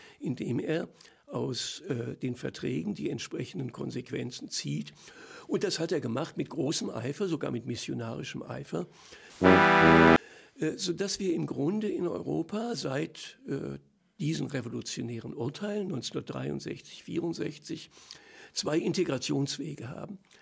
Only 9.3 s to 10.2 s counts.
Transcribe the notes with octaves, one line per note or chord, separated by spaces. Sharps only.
F#2 E3 G3 B3
E2